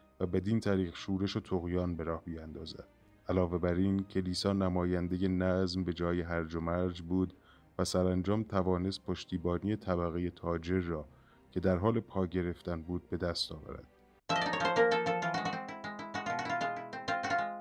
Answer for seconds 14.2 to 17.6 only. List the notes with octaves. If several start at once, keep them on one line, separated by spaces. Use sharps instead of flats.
F3 E5
D#5
D#4 D5
C#5
F3 C5
A#3 A#4
F3 A4
F3 A4
E3 F4
G#3 F#4
F#4
C4
E4
G#3
E4
G#3 F#4
B2 F4
F#4
E4 F4
G#3 F4
E4
C4
C4 F4
C4 F#4
F4
G#3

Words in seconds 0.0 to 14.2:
و بدین طریق شورش و تقیان به راه بیاندازد. علاوه بر این کلیسا نماینده نظم به جای هرج و مرج بود و سرانجام توانست پشتیبانی طبقه تاجر را که در حال پا گرفتن بود به دست آورد.